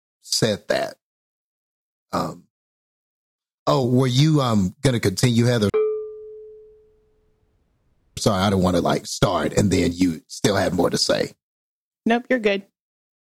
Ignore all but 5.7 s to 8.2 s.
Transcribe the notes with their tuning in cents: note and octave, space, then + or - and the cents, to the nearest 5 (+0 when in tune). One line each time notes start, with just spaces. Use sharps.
A4 -40